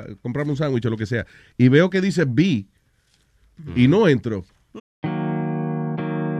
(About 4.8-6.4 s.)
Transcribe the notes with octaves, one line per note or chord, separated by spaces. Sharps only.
D#3 F#3 A#3
D#3 F#3 A#3